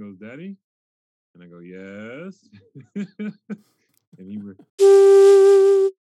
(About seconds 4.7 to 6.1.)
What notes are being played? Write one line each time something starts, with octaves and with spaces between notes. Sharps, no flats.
G4